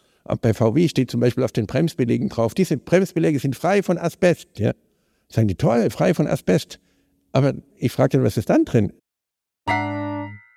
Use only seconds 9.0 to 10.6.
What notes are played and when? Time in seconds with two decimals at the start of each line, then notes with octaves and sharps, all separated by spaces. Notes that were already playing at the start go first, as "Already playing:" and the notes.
9.68 G#2 D4 D5 E5 F#5 A#5 B6 C7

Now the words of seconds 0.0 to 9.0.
Und bei VW steht zum Beispiel auf den Bremsbelegen drauf, diese Bremsbeläge sind frei von Asbest. Ja. Sagen die, toll, frei von Asbest. Aber ich frage dann, was ist dann drin?